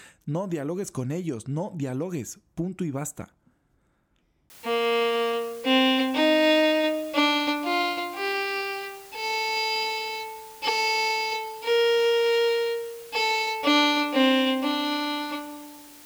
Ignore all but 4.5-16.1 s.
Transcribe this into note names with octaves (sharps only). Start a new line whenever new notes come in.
A#3
C4
D#4
D4
F4
G4
A4
A4
A#4
A4
D4
C4
D4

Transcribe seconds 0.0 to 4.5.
no dialogues con ellos, no dialogues, punto y basta.